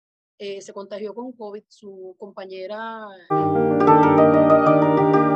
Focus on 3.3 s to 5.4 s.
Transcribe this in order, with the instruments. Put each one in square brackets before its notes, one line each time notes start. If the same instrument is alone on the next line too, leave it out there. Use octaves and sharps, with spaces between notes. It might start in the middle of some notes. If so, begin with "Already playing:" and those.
Already playing: [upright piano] D#3 [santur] G4
[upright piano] G2
A#3
D4
[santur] G4
[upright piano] D#3 [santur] A4
[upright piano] G2 [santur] A#4
[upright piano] A#3 [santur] D#5
[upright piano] D4 [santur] D#5
[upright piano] A#3 [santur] D#5
[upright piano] D#3 [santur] D5
[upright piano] D4 [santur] A#4
[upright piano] D#3 [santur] G4
[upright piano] A#3 [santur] G4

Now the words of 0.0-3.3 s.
eh, se contagió con COVID, su compañera